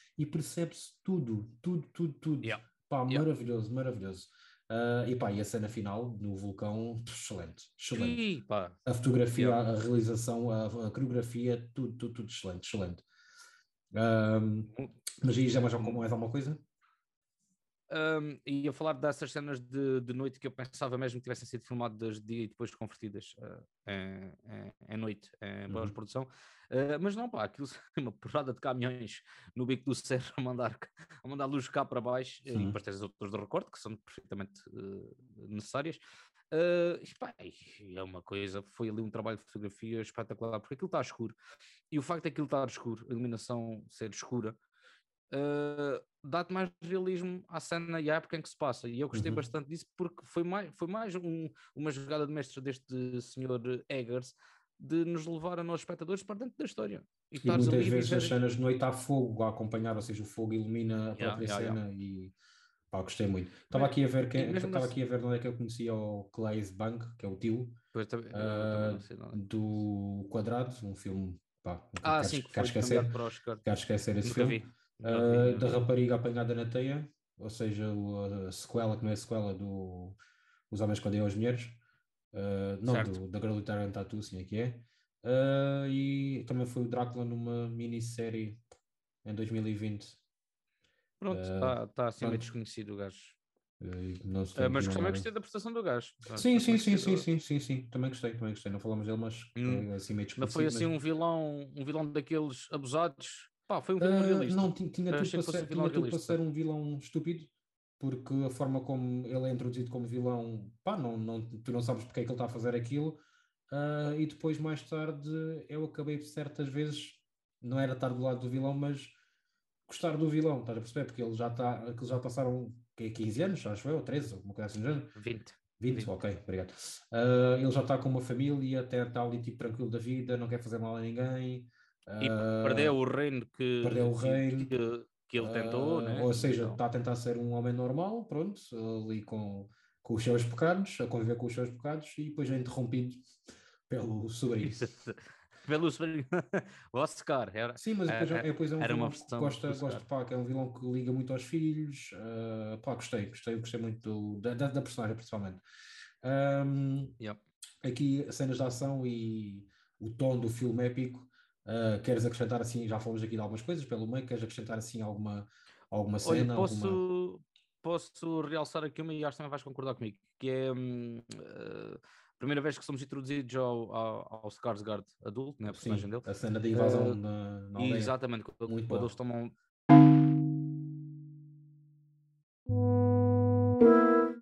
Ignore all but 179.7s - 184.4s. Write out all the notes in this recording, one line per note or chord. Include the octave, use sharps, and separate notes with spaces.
D3 C4 D#4 F5
G#2 B3
A#3 E4